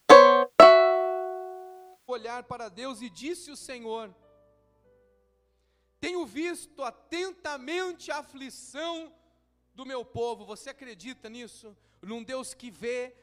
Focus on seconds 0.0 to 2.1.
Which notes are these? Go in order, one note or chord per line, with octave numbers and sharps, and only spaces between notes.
B3 C5 C#5
F#4 E5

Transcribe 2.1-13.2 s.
olhar para Deus e disse o Senhor: Tenho visto atentamente a aflição do meu povo. Você acredita nisso? Num Deus que vê